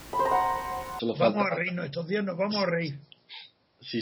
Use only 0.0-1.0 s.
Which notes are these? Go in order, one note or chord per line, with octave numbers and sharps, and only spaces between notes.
B5
C5
A#5
F#5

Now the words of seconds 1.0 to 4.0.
vamos a reírnos estos días, nos vamos a reír. Sí,